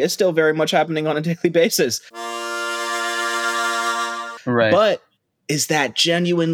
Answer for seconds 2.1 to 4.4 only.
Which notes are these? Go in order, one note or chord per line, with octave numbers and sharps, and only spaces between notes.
A#3 F4 D5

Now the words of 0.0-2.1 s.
It's still very much happening on a daily basis.